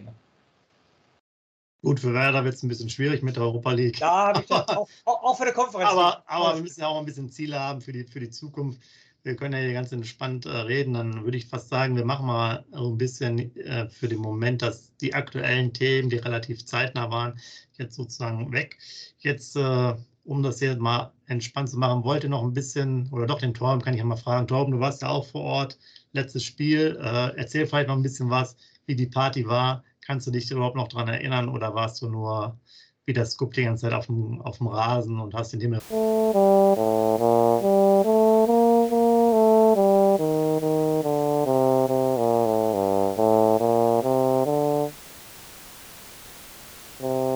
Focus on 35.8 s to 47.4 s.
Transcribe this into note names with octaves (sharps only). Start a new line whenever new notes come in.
A3
G3
A2
A#2
G3
A3
A#3
A#3
A3
G3
D#3
D#3
D3
C3
C3
A#2
A2
G2
A2
A#2
C3
D3
C3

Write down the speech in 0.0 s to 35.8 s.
Ne? Gut, für Werder wird es ein bisschen schwierig mit der Europa League. Ja, habe ich doch, auch, auch, für die Konferenz. aber, aber wir müssen ja auch ein bisschen Ziele haben für die, für die Zukunft. Wir können ja hier ganz entspannt äh, reden. Dann würde ich fast sagen, wir machen mal ein bisschen äh, für den Moment, dass die aktuellen Themen, die relativ zeitnah waren, jetzt sozusagen weg. Jetzt äh, um das hier mal entspannt zu machen, wollte noch ein bisschen, oder doch den Torben kann ich ja mal fragen. Torben, du warst ja auch vor Ort, letztes Spiel. Äh, erzähl vielleicht noch ein bisschen was, wie die Party war. Kannst du dich überhaupt noch daran erinnern oder warst du nur wie das Scoop die ganze Zeit auf dem, auf dem Rasen und hast den Himmel